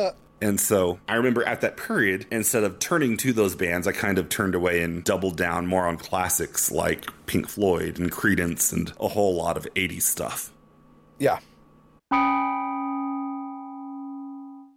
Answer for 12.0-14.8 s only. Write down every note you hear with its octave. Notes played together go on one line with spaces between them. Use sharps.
C#4 G5 B5 D#6 C#7 D7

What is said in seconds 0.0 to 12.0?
And so I remember at that period, instead of turning to those bands, I kind of turned away and doubled down more on classics like Pink Floyd and Creedence and a whole lot of 80s stuff. Yeah.